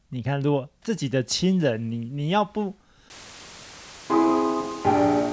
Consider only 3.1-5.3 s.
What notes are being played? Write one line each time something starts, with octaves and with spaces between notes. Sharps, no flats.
C4 E4 G#4 C6 D#6
A#1 D4 G4 G#4 G5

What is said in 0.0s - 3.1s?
你看，如果自己的亲人，你你要不